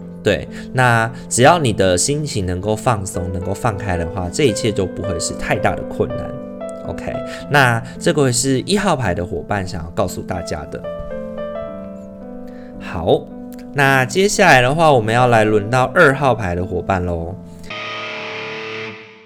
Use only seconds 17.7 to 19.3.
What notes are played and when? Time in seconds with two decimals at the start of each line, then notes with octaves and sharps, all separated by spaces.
17.71 A2 D#5